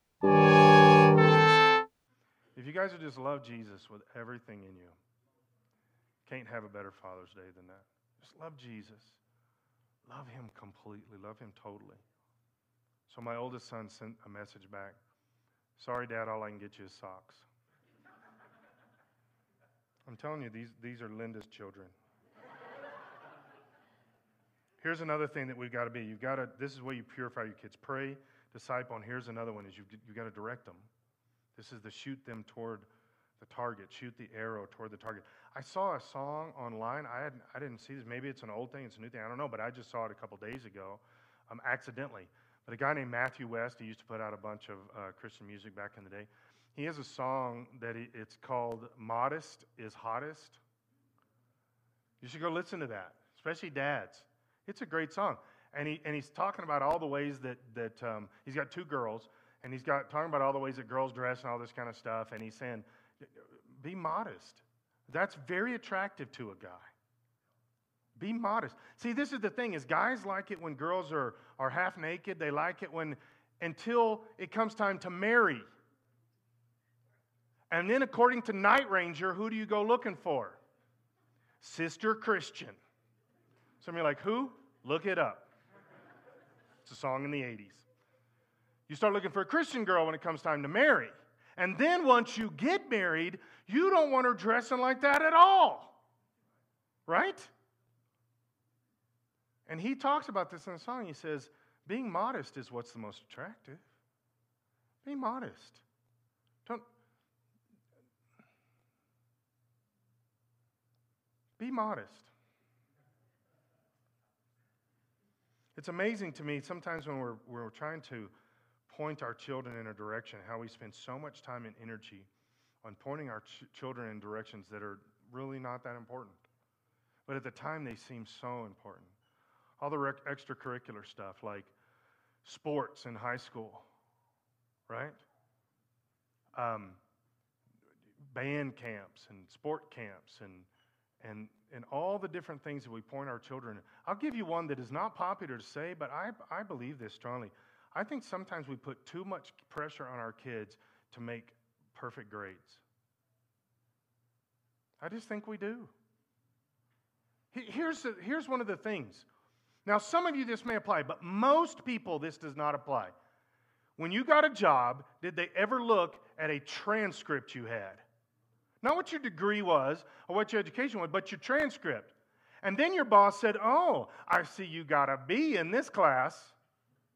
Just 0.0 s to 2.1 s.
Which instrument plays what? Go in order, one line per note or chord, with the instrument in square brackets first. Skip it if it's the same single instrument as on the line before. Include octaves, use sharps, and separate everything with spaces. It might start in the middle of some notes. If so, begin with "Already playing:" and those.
[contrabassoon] G2 [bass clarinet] D#3 [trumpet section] C#5 D5 G#5
[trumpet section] C4 A4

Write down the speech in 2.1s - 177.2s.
If you guys would just love Jesus with everything in you, can't have a better Father's Day than that. Just love Jesus. Love him completely. Love him totally. So my oldest son sent a message back. Sorry, Dad, all I can get you is socks. I'm telling you, these, these are Linda's children. Here's another thing that we've got to be. You've got to, this is where you purify your kids. Pray, disciple, and here's another one is you've, you've got to direct them. This is the shoot them toward the target, shoot the arrow toward the target. I saw a song online. I, had, I didn't see this. Maybe it's an old thing, it's a new thing. I don't know, but I just saw it a couple days ago um, accidentally. But a guy named Matthew West, he used to put out a bunch of uh, Christian music back in the day. He has a song that he, it's called Modest is Hottest. You should go listen to that, especially dads. It's a great song. And, he, and he's talking about all the ways that, that um, he's got two girls, and he's got talking about all the ways that girls dress and all this kind of stuff. And he's saying, be modest. That's very attractive to a guy. Be modest. See, this is the thing is guys like it when girls are, are half naked. They like it when until it comes time to marry. And then according to Night Ranger, who do you go looking for? Sister Christian. Some of you are like, who? Look it up. It's a song in the 80s. You start looking for a Christian girl when it comes time to marry. And then once you get married, you don't want her dressing like that at all. Right? And he talks about this in the song. He says, being modest is what's the most attractive. Be modest. Don't be modest. It's amazing to me sometimes when we're, we're trying to point our children in a direction, how we spend so much time and energy on pointing our ch- children in directions that are really not that important. But at the time, they seem so important all the rec- extracurricular stuff like sports in high school, right? Um, band camps and sport camps and, and, and all the different things that we point our children. I'll give you one that is not popular to say, but I, I believe this strongly. I think sometimes we put too much pressure on our kids to make perfect grades. I just think we do. Here's, the, here's one of the things now, some of you this may apply, but most people this does not apply. When you got a job, did they ever look at a transcript you had? Not what your degree was or what your education was, but your transcript. And then your boss said, Oh, I see you got a B in this class.